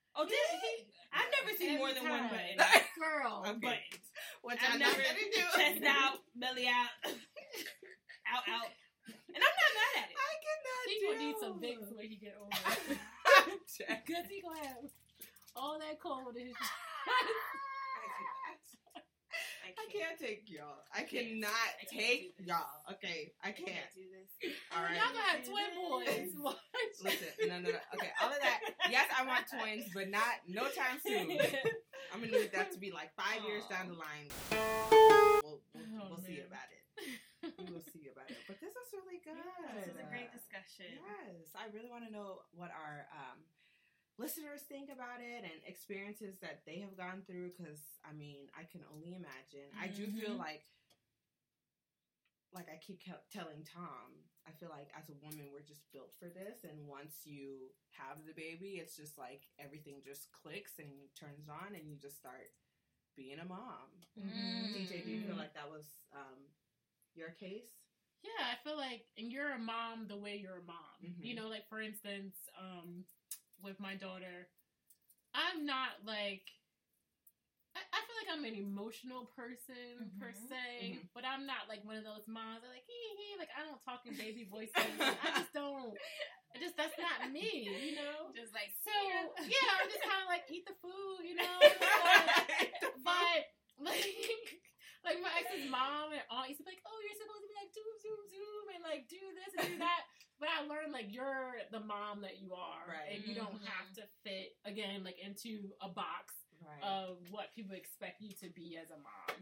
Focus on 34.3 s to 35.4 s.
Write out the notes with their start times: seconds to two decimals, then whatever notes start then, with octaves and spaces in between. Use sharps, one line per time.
34.51 A3
34.92 A4
35.10 G#4